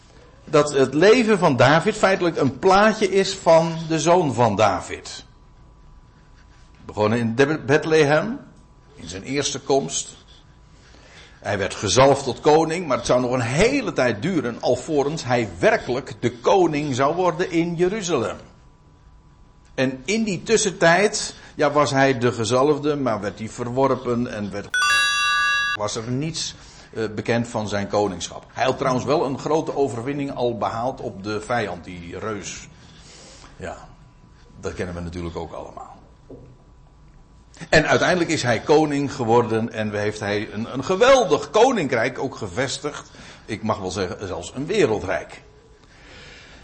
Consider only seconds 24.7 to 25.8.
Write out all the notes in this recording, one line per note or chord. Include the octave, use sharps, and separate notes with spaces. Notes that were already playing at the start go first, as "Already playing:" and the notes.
F#6
D6
G#6
F#6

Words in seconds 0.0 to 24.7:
Dat het leven van David feitelijk een plaatje is van de zoon van David. Begonnen in Bethlehem, in zijn eerste komst. Hij werd gezalfd tot koning, maar het zou nog een hele tijd duren alvorens hij werkelijk de koning zou worden in Jeruzalem. En in die tussentijd, ja, was hij de gezalfde, maar werd hij verworpen en werd,